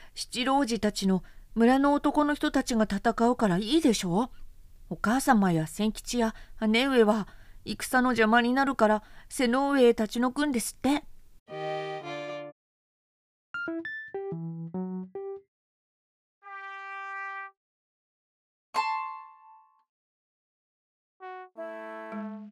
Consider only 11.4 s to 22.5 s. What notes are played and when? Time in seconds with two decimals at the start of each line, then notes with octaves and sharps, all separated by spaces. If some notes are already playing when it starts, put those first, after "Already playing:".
11.50 D#3 G4 D#5
12.03 D3 F4 D5
13.54 F6
13.68 E4
13.85 A6
14.14 G4
14.32 E3
14.74 F#3
15.15 G4
16.45 G4
18.74 A5 C6 C#6
21.21 F#4
21.57 A3 E4
22.12 G#3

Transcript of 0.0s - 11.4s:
七郎次たちの村の男の人たちが戦うからいいでしょうお母様や千吉や姉上は戦の邪魔になるから背の上へ立ち退くんですって。